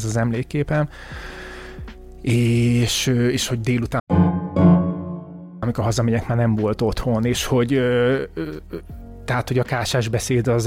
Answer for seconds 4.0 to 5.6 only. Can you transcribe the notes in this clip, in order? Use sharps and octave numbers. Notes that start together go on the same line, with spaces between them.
F#2 D3 F3 C5
F#2 D3 F3 C#5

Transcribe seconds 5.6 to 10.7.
amikor hazamegyek, már nem volt otthon, és hogy tehát, hogy a kásás beszéd az